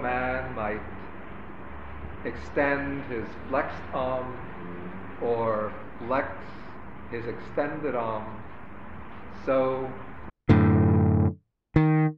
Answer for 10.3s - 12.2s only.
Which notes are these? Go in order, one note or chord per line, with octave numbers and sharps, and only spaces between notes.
F#2 A2 D3
D#3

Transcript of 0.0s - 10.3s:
man might extend his flexed arm or flex his extended arm so